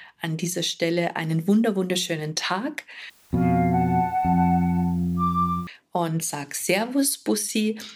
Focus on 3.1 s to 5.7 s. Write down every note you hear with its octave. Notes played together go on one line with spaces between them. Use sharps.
F2 B2 F5
F#5 A5
F2
D6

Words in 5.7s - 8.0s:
und sag Servus, Bussi.